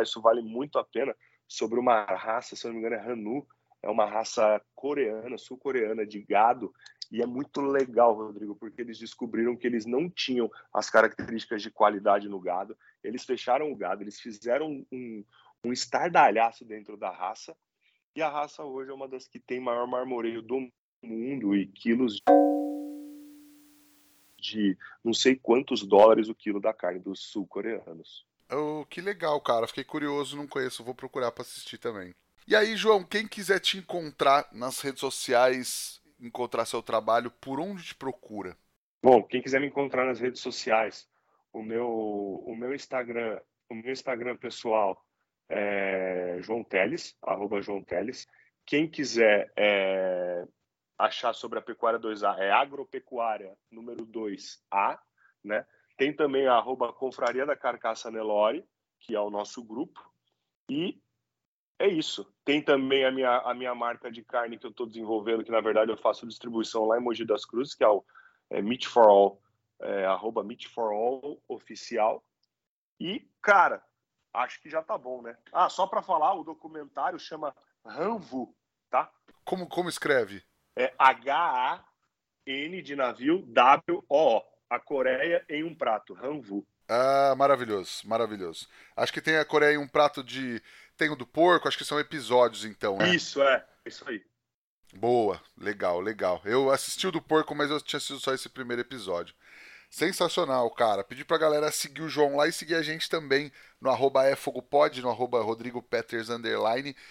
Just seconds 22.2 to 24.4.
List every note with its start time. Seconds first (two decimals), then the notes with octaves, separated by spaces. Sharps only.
22.27 D4 B4 C#5 F5 F#5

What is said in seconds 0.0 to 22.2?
isso vale muito a pena, sobre uma raça, se não me engano é Hanu, é uma raça coreana, sul-coreana de gado, e é muito legal, Rodrigo, porque eles descobriram que eles não tinham as características de qualidade no gado, eles fecharam o gado, eles fizeram um, um estardalhaço dentro da raça, e a raça hoje é uma das que tem maior marmoreio do mundo e quilos